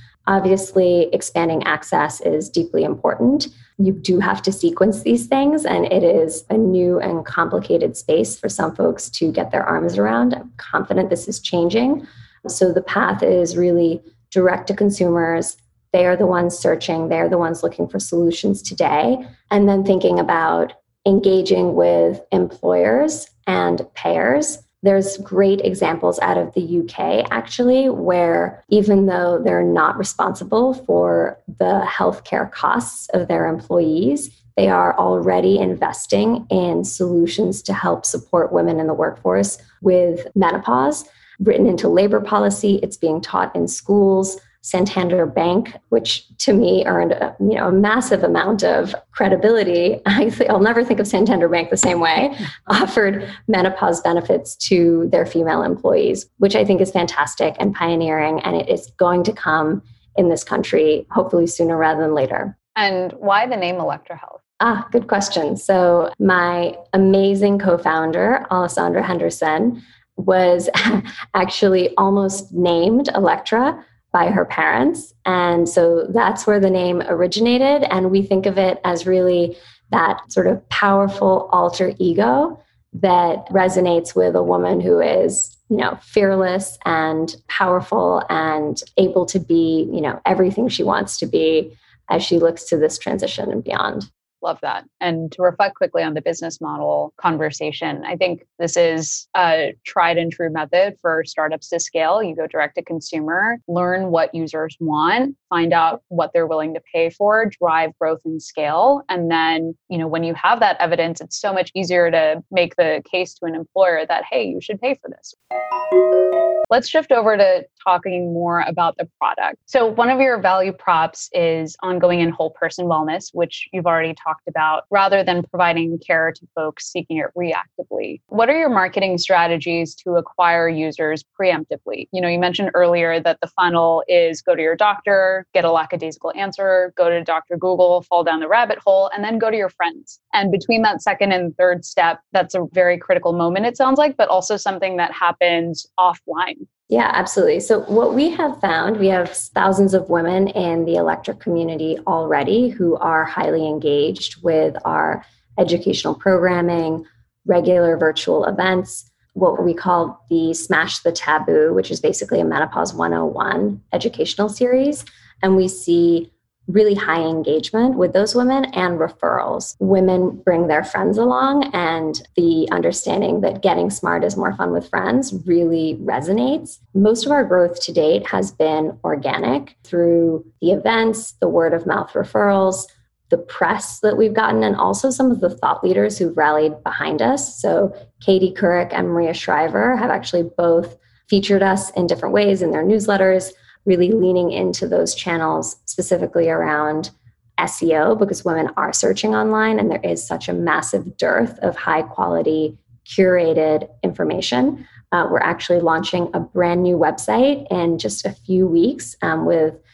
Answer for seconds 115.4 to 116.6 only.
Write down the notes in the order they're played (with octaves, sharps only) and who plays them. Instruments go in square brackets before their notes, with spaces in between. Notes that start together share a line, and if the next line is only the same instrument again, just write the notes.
[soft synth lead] D#5 [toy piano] F#5
[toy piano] B5
F#4
C#5
E5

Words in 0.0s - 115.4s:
Obviously, expanding access is deeply important. You do have to sequence these things, and it is a new and complicated space for some folks to get their arms around. I'm confident this is changing. So, the path is really direct to consumers. They are the ones searching, they're the ones looking for solutions today, and then thinking about engaging with employers and payers there's great examples out of the UK actually, where even though they're not responsible for the healthcare costs of their employees, they are already investing in solutions to help support women in the workforce with menopause. Written into labor policy, it's being taught in schools. Santander Bank, which to me earned a, you know a massive amount of credibility. I th- I'll never think of Santander Bank the same way. offered menopause benefits to their female employees, which I think is fantastic and pioneering, and it is going to come in this country hopefully sooner rather than later. And why the name Elektra Health? Ah, good question. So my amazing co-founder, Alessandra Henderson, was actually almost named Electra by her parents. And so that's where the name originated. And we think of it as really that sort of powerful alter ego that resonates with a woman who is you know fearless and powerful and able to be you know everything she wants to be as she looks to this transition and beyond Love that. And to reflect quickly on the business model conversation, I think this is a tried and true method for startups to scale. You go direct to consumer, learn what users want, find out what they're willing to pay for, drive growth and scale. And then, you know, when you have that evidence, it's so much easier to make the case to an employer that, hey, you should pay for this.